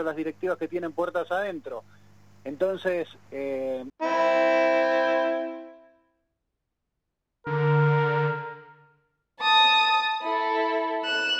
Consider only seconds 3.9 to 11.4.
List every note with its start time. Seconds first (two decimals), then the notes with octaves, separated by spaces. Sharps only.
4.02 C4 E4
7.47 D3 A#4
9.40 A5 D#6
10.22 E4 A4
11.05 F#6 E7